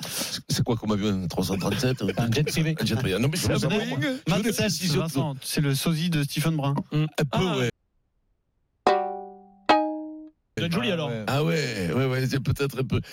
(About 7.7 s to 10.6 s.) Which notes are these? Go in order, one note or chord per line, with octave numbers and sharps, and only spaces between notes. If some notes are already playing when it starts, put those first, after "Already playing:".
G3 F#4
D#4 G#5